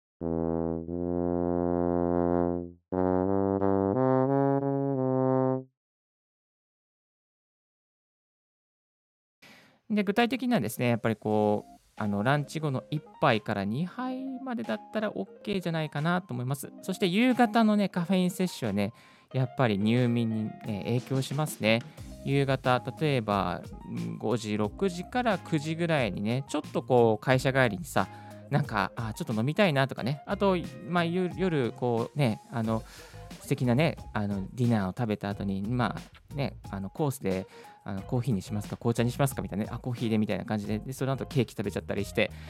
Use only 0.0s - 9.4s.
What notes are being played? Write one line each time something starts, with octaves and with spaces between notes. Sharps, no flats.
E2
F2
F#2
G2
G2
C3
C#3
C#3
C3